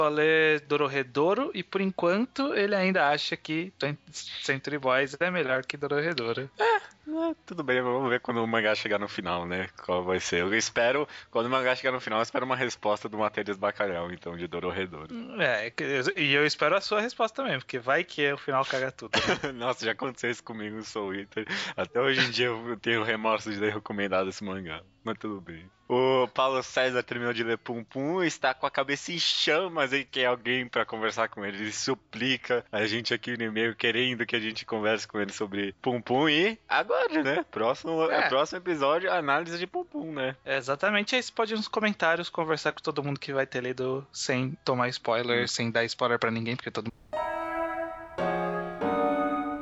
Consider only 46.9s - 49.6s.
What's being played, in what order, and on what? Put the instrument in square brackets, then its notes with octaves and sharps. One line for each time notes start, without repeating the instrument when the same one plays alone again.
[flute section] E4 F#5 [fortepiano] D#5 A#5
[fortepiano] F3 [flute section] G#4 [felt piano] C#5 D#5 F#5
[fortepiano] F#2 A3 [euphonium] D4 [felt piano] A#4 [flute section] F#5 D#6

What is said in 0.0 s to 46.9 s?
a ler Dororedoro e por enquanto ele ainda acha que Century Boys é melhor que Dororedoro. É, é, tudo bem, vamos ver quando o mangá chegar no final, né? Qual vai ser. Eu espero, quando o mangá chegar no final, eu espero uma resposta do Matheus Bacalhau, então, de Dororedoro. É, e eu espero a sua resposta também, porque vai que o final caga tudo. Né? Nossa, já aconteceu isso comigo no Soul Eater. Até hoje em dia eu tenho remorso de ter recomendado esse mangá, mas tudo bem. O Paulo César terminou de ler Pum Pum está com a cabeça em chamas e quer alguém para conversar com ele. Ele suplica a gente aqui no e-mail querendo que a gente converse com ele sobre Pum Pum e agora, né? Próximo, é. próximo episódio, análise de Pum Pum, né? É, exatamente. Aí você pode ir nos comentários conversar com todo mundo que vai ter lido sem tomar spoiler, hum. sem dar spoiler para ninguém, porque todo